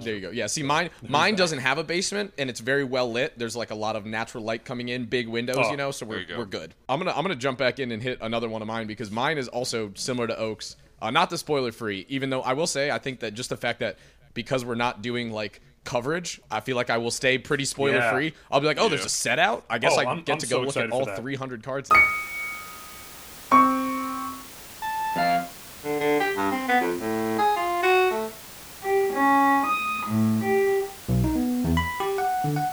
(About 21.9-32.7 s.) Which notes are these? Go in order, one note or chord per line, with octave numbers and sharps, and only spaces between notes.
D#6 C#7
C4 C#6
A5
F2 F5
D3
D3
G4
G2
C4
B3
F2
A2
G#4
F4
F#4
A3
G4
C#4
D#6
A2
G4
B1
D#4
B3
E2
B5
G4
F#5
D3
F#5